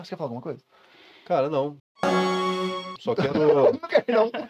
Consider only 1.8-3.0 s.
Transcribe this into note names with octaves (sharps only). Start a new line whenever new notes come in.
F#3 C#4 C#6